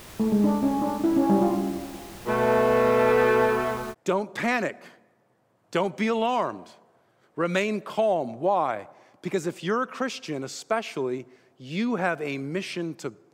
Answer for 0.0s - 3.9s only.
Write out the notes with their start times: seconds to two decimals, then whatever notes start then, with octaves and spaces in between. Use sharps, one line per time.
0.20 A3
0.32 G#3
0.44 D4
0.63 C#4
0.82 D4
1.04 E4
1.16 C#4
1.30 G3
1.42 F4
2.27 B2 A3